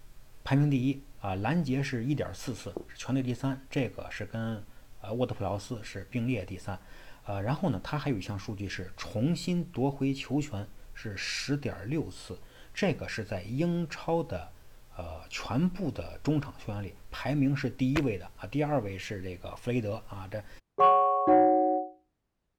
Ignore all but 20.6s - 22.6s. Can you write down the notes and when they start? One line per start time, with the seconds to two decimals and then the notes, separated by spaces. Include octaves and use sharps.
20.78 G#4 C#5 F#5 C#6
21.27 D#4 F#4 C#5 F#5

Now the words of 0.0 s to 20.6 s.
排名第一啊，拦截是一点四次，是全队第三。这个是跟呃沃特普劳斯是并列第三。呃，然后呢，他还有一项数据是重新夺回球权是十点六次，这个是在英超的。呃，全部的中场球员里排名是第一位的啊，第二位是这个弗雷德啊，这